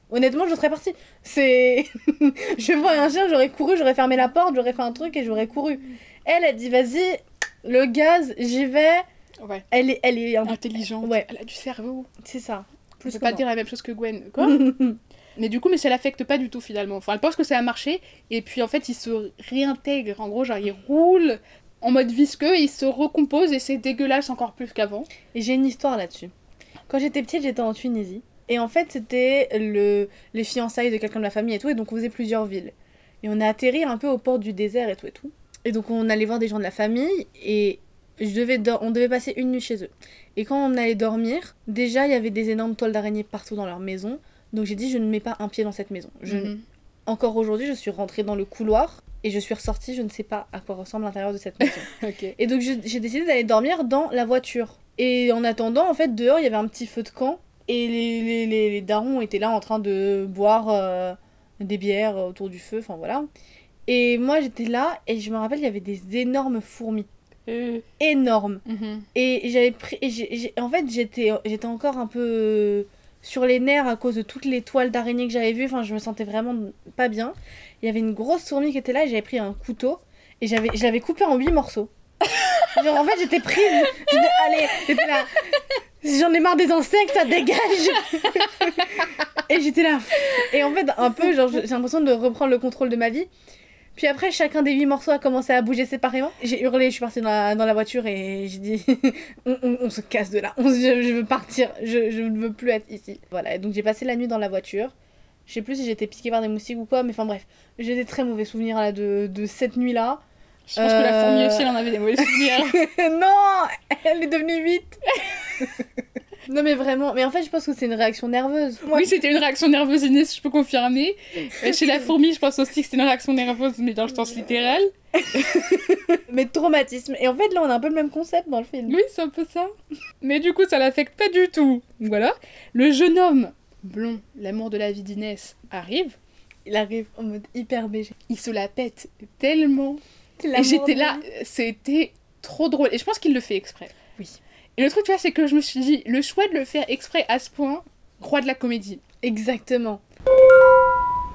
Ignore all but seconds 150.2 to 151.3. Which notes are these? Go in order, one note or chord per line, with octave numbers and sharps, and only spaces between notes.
C5
C5
F6
B5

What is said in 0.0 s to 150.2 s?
Honnêtement, je serais partie. C'est, je vois un chien, j'aurais couru, j'aurais fermé la porte, j'aurais fait un truc et j'aurais couru. Elle, elle dit, vas-y, le gaz, j'y vais. Ouais. Elle est, elle est, Intelligente. Ouais. Elle a du cerveau. c'est ça. Je Plus peux que pas moi. dire la même chose que Gwen. Quoi? Mais du coup, mais ça l'affecte pas du tout finalement. Enfin, elle pense que ça a marché et puis en fait, il se réintègre. En gros, genre, il roule en mode visqueux, il se recompose et c'est dégueulasse encore plus qu'avant. Et j'ai une histoire là-dessus. Quand j'étais petite, j'étais en Tunisie. Et en fait, c'était le... les fiançailles de quelqu'un de la famille et tout. Et donc, on faisait plusieurs villes. Et on a atterri un peu au port du désert et tout et tout. Et donc, on allait voir des gens de la famille. Et je devais on devait passer une nuit chez eux. Et quand on allait dormir, déjà, il y avait des énormes toiles d'araignée partout dans leur maison. Donc, j'ai dit, je ne mets pas un pied dans cette maison. Je... Mhm. Encore aujourd'hui, je suis rentrée dans le couloir. Et je suis ressortie, je ne sais pas à quoi ressemble l'intérieur de cette maison. Et donc j'ai décidé d'aller dormir dans la voiture. Et en attendant, en fait, dehors, il y avait un petit feu de camp. Et les, les, les, les darons étaient là en train de boire euh, des bières autour du feu, enfin voilà. Et moi, j'étais là et je me rappelle, il y avait des énormes fourmis. Euh, Énormes. mhm. Et j'avais pris. et en fait, j'étais j'étais encore un peu sur les nerfs à cause de toutes les toiles d'araignée que j'avais vues. Enfin, je me sentais vraiment pas bien. Il y avait une grosse fourmi qui était là et j'avais pris un couteau et j'avais je l'avais coupé en huit morceaux. Genre, en fait, j'étais prise. J'étais, allez, j'étais là. J'en ai marre des insectes, ça dégage. et j'étais là. Et en fait, un peu, genre, j'ai l'impression de reprendre le contrôle de ma vie. Puis après, chacun des huit morceaux a commencé à bouger séparément. J'ai hurlé, je suis partie dans la, dans la voiture et j'ai dit on, on- on se casse de là. On je, je veux partir. Je, je ne veux plus être ici. Voilà, et donc j'ai passé la nuit dans la voiture. Je sais plus si j'étais piquée par des moustiques ou quoi, mais enfin bref. J'ai des très mauvais souvenirs là, de, de cette nuit-là. Je pense que la Euh. fourmi aussi, elle en avait des mauvais souvenirs. non Elle est devenue 8 Non mais vraiment, mais en fait je pense que c'est une réaction nerveuse. Oui, c'était une réaction nerveuse Inès, je peux confirmer. Euh, Chez la fourmi, je pense aussi que c'était une réaction nerveuse, mais dans le sens littéral. mais traumatisme. Et en fait là on a un peu le même concept dans le film. Oui, c'est un peu ça. Mais du coup, ça l'affecte pas du tout. Voilà. Le jeune homme, blond, l'amour de la vie d'Inès, arrive. Il arrive en mode hyper BG. Il se la pète tellement. Et j'étais là, c'était trop drôle. Et je pense qu'il le fait exprès. Oui. Et le truc, tu vois, c'est que je me suis dit, le choix de le faire exprès à ce point, roi de la comédie. Exactement.